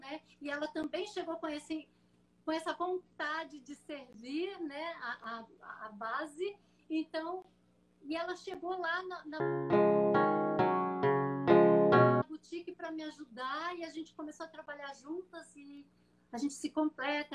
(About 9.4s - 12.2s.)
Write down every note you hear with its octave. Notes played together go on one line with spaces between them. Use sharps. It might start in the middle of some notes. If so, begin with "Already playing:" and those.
Already playing: C#3 F4
F3 G#3
D#3 C#4
F#3 C#4
C#3
F3 G#3
B2 C#4